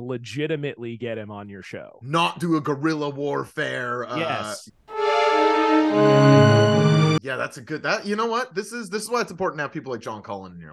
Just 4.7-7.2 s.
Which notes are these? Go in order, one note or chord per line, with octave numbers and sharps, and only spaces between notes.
G#4 A4 D5 F5
D#4
C#3 G#3 F#6
A2 F#6
D#3 D6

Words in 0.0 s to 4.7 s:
legitimately get him on your show Not do a guerrilla warfare. Uh, Yes.